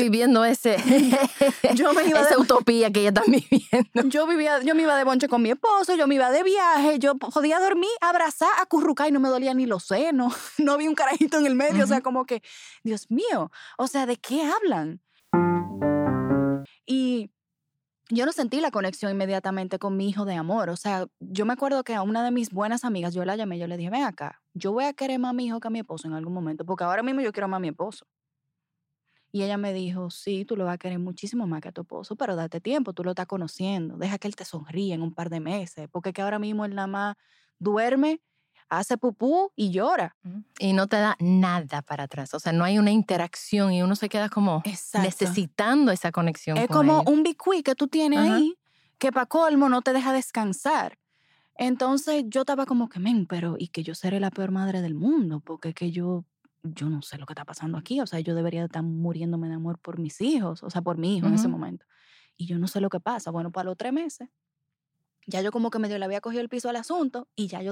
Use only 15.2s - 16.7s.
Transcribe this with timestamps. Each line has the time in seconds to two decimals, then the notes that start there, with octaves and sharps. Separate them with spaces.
15.33 G2 F3 F4
15.70 G2
15.81 D3 D4
16.06 C2 C3 C4
16.30 C#3 C#4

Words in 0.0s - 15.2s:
bonche- viviendo ese, Yo me iba esa de- utopía que ella está viviendo. yo vivía, yo me iba de bonche con mi esposo, yo me iba de viaje, yo podía dormir, abrazar, acurrucar y no me dolía ni los senos, no había un carajito en el medio, o sea, como que, Dios mío, o sea, ¿de qué hablan?